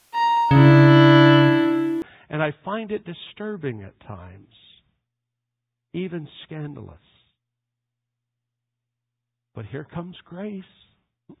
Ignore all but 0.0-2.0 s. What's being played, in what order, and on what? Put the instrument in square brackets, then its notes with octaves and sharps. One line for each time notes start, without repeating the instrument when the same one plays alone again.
[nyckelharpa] A#5
[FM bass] C#3 [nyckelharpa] D4 E4